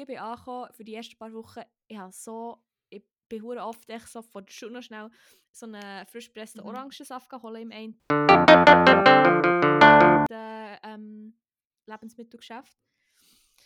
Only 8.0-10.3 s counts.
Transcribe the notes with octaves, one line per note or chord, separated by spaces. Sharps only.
D3
F2 G4
F2 D#4
F2 D4
G3 C4
D3 C4
F3
F3
D3
D2 D4
F3